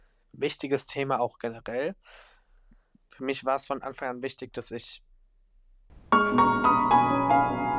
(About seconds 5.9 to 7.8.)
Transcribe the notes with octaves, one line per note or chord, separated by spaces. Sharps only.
G#3 C#6 F6
B2
A#5 C#6
B2
B5 D#6
B2
B2 G#5 B5
C#4
C#4 F5 G#5
B2